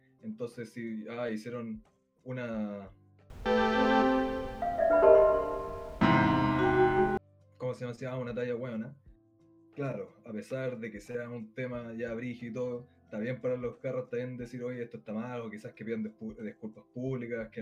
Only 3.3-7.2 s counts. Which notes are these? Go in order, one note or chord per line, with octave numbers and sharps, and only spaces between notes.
A3 G4 B4
C4
F5
D5 E5
D4 B4 E5 G5 B5
G4 A#4 C5 D#5 A5 C6
C6
E2 G#2 C3
F#4 G5
G#3